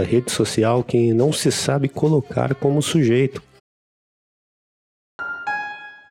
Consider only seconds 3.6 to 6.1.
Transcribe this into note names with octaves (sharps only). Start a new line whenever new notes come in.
F6
G#5